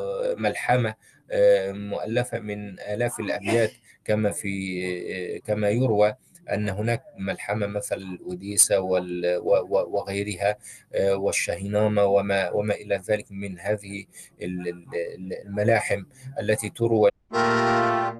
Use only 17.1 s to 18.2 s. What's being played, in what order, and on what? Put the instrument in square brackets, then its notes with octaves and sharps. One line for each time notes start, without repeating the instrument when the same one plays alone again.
[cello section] A#2 [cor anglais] A3 [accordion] F4 G4 [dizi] A#4